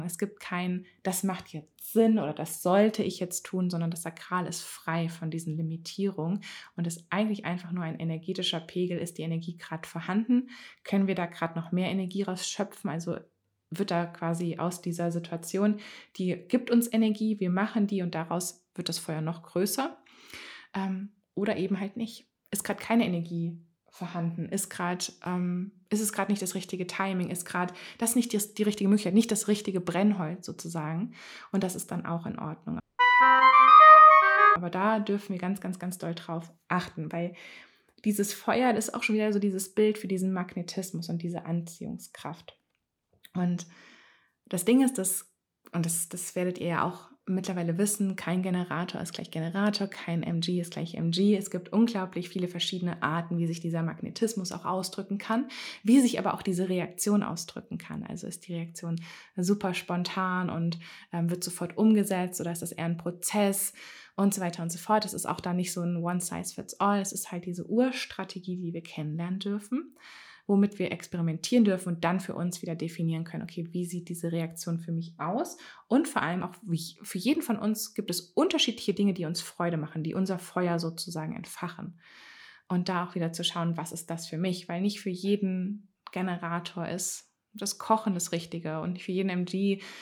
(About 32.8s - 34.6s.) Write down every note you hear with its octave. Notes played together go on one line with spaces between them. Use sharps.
B5
C4
C6
D6
D#6
D#5
D#5
C#6
G4
G#4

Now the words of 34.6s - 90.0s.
Aber da dürfen wir ganz, ganz, ganz doll drauf achten, weil dieses Feuer das ist auch schon wieder so dieses Bild für diesen Magnetismus und diese Anziehungskraft. Und das Ding ist, dass, und das, das werdet ihr ja auch mittlerweile wissen, kein Generator ist gleich Generator, kein MG ist gleich MG. Es gibt unglaublich viele verschiedene Arten, wie sich dieser Magnetismus auch ausdrücken kann, wie sich aber auch diese Reaktion ausdrücken kann. Also ist die Reaktion super spontan und ähm, wird sofort umgesetzt oder ist das eher ein Prozess und so weiter und so fort. Es ist auch da nicht so ein One-Size-Fits-All. Es ist halt diese Urstrategie, die wir kennenlernen dürfen womit wir experimentieren dürfen und dann für uns wieder definieren können, okay, wie sieht diese Reaktion für mich aus? Und vor allem auch für jeden von uns gibt es unterschiedliche Dinge, die uns Freude machen, die unser Feuer sozusagen entfachen. Und da auch wieder zu schauen, was ist das für mich? Weil nicht für jeden Generator ist das Kochen das Richtige und nicht für jeden MG,